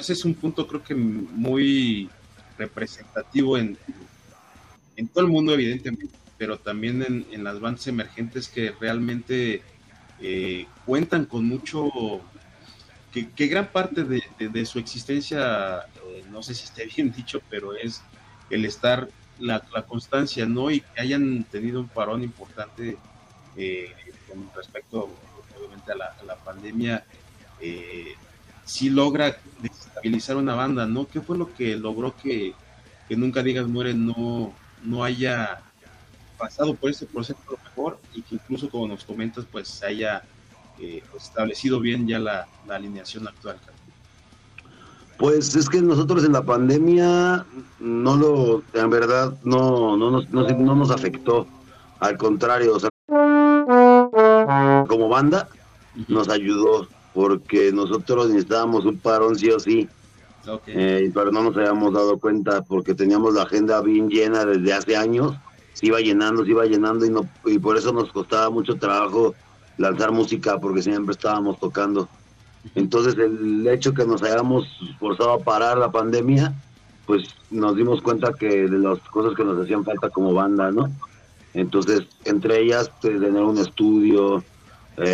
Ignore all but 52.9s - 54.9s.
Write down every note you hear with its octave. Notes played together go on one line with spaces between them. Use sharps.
D4
B3
A3
C#3